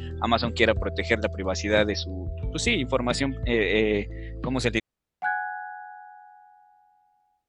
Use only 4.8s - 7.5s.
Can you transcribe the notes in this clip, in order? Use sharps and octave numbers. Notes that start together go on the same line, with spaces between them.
F#5 G#5 F#6 G#6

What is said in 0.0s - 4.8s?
Amazon quiera proteger la privacidad de su, pues sí, información, eh, eh, ¿cómo se le